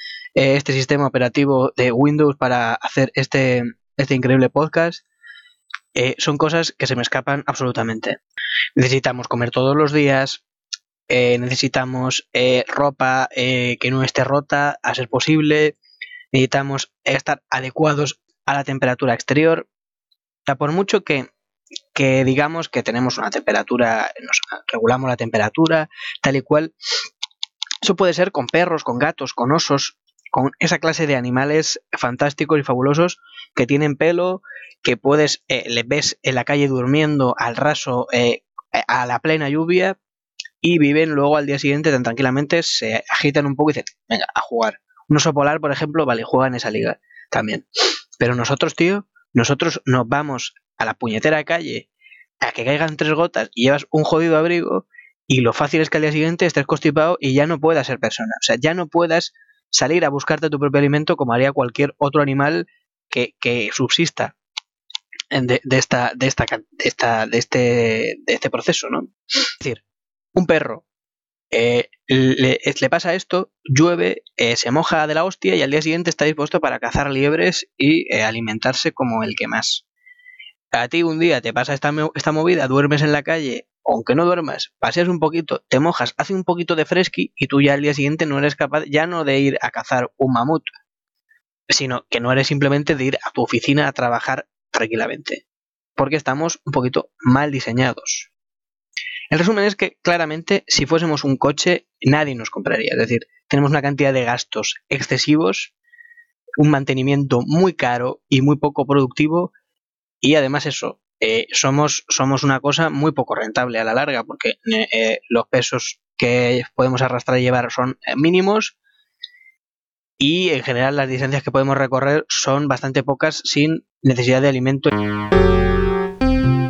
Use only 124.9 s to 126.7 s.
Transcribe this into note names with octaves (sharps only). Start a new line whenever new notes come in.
G#2
F1 A2 F#3 G4 A4
E1 C4
C3 F4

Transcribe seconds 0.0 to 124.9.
eh, este sistema operativo de Windows para hacer este, este increíble podcast. Eh, son cosas que se me escapan absolutamente. Necesitamos comer todos los días, eh, necesitamos eh, ropa que no esté rota, a ser posible, necesitamos estar adecuados a la temperatura exterior. O por mucho que, que digamos que tenemos una temperatura, nos regulamos la temperatura, tal y cual, eso puede ser con perros, con gatos, con osos, con esa clase de animales fantásticos y fabulosos que tienen pelo, que puedes, eh, le ves en la calle durmiendo al raso eh, a la plena lluvia y viven luego al día siguiente tan tranquilamente, se agitan un poco y dicen, venga, a jugar. Un oso polar, por ejemplo, vale, juega en esa liga también. Pero nosotros, tío, nosotros nos vamos a la puñetera calle a que caigan tres gotas y llevas un jodido abrigo y lo fácil es que al día siguiente estés constipado y ya no puedas ser persona. O sea, ya no puedas salir a buscarte tu propio alimento como haría cualquier otro animal que, subsista de, esta, de, esta, de, esta, de, este, de este proceso, ¿no? Es decir, un perro eh, le, pasa esto, llueve, eh, se moja de la hostia y al día siguiente está dispuesto para cazar liebres y eh, alimentarse como el que más. A ti un día te pasa esta movida, duermes en la calle, aunque no duermas, paseas un poquito, te mojas, hace un poquito de fresqui y tú ya al día siguiente no eres capaz ya no de ir a cazar un mamut, sino que no eres simplemente de ir a tu oficina a trabajar tranquilamente. Porque estamos un poquito mal diseñados. El resumen es que claramente si fuésemos un coche nadie nos compraría. Es decir, tenemos una cantidad de gastos excesivos, un mantenimiento muy caro y muy poco productivo y además eso, eh, somos, somos una cosa muy poco rentable a la larga porque eh, los pesos que podemos arrastrar y llevar son eh, mínimos y en general las distancias que podemos recorrer son bastante pocas sin necesidad de alimento